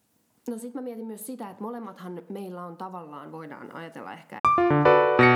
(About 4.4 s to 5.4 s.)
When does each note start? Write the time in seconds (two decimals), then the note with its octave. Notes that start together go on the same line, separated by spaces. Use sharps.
4.45 D6
4.58 F4
4.70 D3
4.85 F#4 A4 B4 D5
5.19 B2 A#6 C#7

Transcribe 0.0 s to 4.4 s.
No sit mä mietin myös sitä, että molemmathan meillä on tavallaan, voidaan ajatella ehkä,